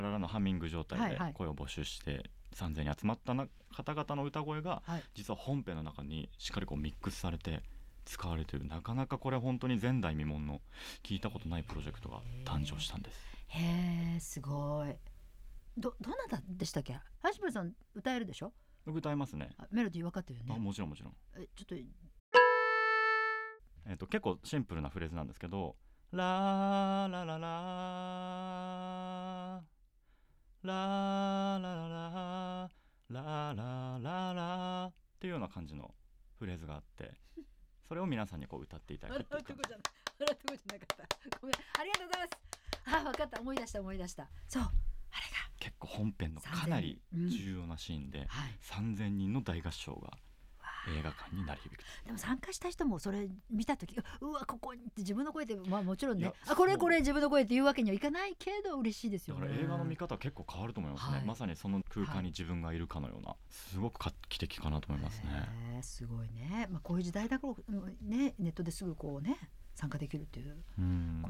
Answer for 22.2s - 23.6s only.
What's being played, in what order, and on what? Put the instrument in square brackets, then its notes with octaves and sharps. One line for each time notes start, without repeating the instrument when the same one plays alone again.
[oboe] A4 [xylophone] B4 B5 G#6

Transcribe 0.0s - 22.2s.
ラララのハミング状態で声を募集して3000に集まったな方々の歌声がはい。実は本編の中にしっかりこうミックスされて使われている。なかなかこれ本当に前代未聞の聞いたことないプロジェクトが誕生したんです。へえすごい。どどなたでしたっけ？橋村さん歌えるでしょ？僕歌いますね。あメロディー分かってるよあねもちろんもちろん、えちょっとえ